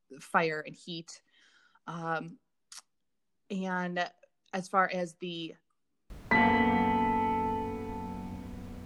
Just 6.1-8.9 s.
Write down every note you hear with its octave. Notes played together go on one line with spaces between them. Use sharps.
F#2 A#3 B3 A4 B6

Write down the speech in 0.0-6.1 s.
fire and heat. Um, and as far as the